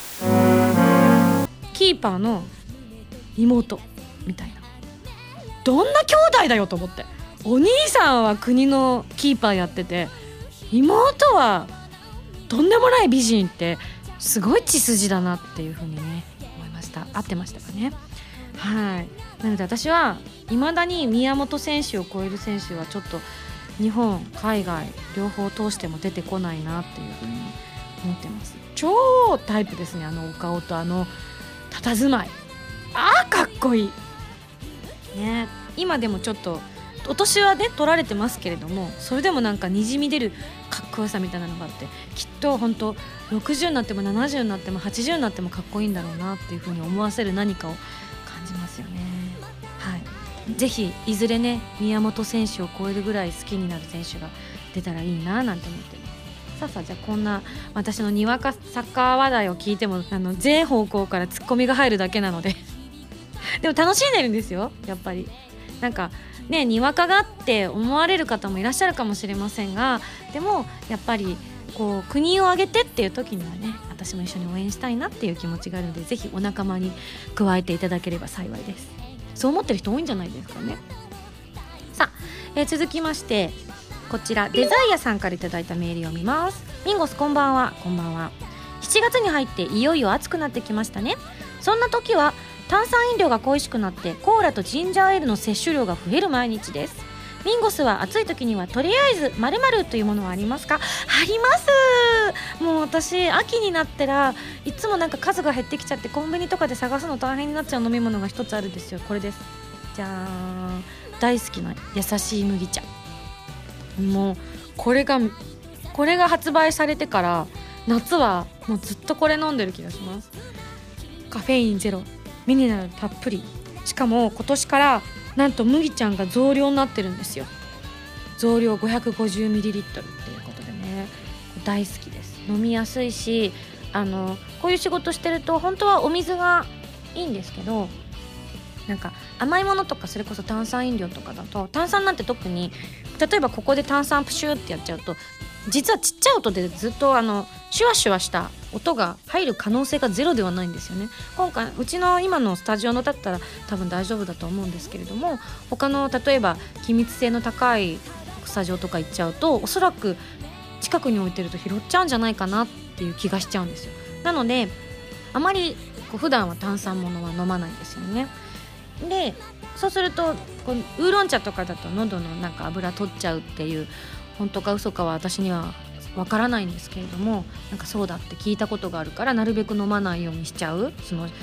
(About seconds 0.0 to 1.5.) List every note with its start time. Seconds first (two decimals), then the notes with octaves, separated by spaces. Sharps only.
0.22 G#2 F#3 B3
0.77 G#2 F3 A#3 C#4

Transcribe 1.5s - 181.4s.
キーパーの妹みたいな。どんな兄弟だよと思って。お兄さんは国のキーパーやってて妹はとんでもない美人ってすごい血筋だなっていうふうにね思いました。合ってましたかね？はい。なので私はいまだに宮本選手を超える選手はちょっと日本海外両方通しても出てこないなっていうふうに思ってます。超タイプですねあのお顔とあの佇まい。あーかっこいい。ね。今でもちょっとお年はね取られてますけれどもそれでもなんかにじみ出るかっこよさみたいなのがあってきっと本当 60になっても70になっても80になってもかっこいいんだろうなっていうふうに思わせる何かを 感じますよね。はい。ぜひいずれね宮本選手を超えるぐらい好きになる選手が出たらいいななんて思ってますさあさあじゃあこんな私のにわかサッカー話題を聞いてもあの全方向からツッコミが入るだけなので。でも楽しんでるんですよやっぱり。なんかねにわかがって思われる方もいらっしゃるかもしれませんがでもやっぱりこう国を挙げてっていう時にはね私も一緒に応援したいなっていう気持ちがあるのでぜひお仲間に加えていただければ幸いです。そう思ってる人多いんじゃないですかね。さあ、えー続きましてこちらデザイアさんからいただいたメール読みます。ミンゴスこんばんは。こんばんは。7月に入っていよいよ暑くなってきましたね。そんな時は炭酸飲料が恋しくなってコーラとジンジャーエールの摂取量が増える毎日です。ミンゴスは暑い時にはとりあえず〇〇というものはありますか？あります。もう私秋になったらいつもなんか数が減ってきちゃってコンビニとかで探すの大変になっちゃう飲み物が一つあるんですよ。これです。じゃーん。大好きな優しい麦茶。もうこれがこれが発売されてから夏はもうずっとこれ飲んでる気がします。カフェインゼロ。ミネラルたっぷり。しかも今年からなんと麦ちゃんが増量になってるんですよ。増量 550ml っていうことでね。大好きです。飲みやすいしあのこういう仕事してると本当はお水がいいんですけどなんか甘いものとかそれこそ炭酸飲料とかだと炭酸なんて特に例えばここで炭酸プシューってやっちゃうと実はちっちゃい音でずっとあのシュワシュワした音が入る可能性がゼロではないんですよね。今回うちの今のスタジオのだったら多分大丈夫だと思うんですけれども他の例えば気密性の高いスタジオとか行っちゃうとおそらく近くに置いてると拾っちゃうんじゃないかなっていう気がしちゃうんですよ。なのであまりこう普段は炭酸ものは飲まないんですよね。でそうするとこうウーロン茶とかだと喉のなんか油取っちゃうっていう本当か嘘かは私にはわからないんですけれどもなんかそうだって聞いたことがあるからなるべく飲まないようにしちゃうその